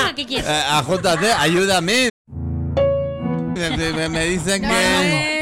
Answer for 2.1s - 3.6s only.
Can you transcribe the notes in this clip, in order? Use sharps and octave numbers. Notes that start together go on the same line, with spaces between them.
E2 A2 C#3
C#5
E3 B3